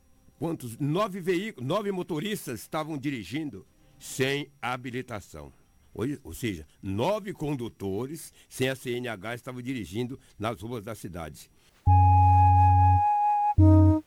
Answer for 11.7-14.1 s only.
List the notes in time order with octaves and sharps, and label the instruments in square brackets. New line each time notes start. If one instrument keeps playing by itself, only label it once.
[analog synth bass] F#2 [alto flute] G#5
[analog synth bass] F#2 [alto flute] D#4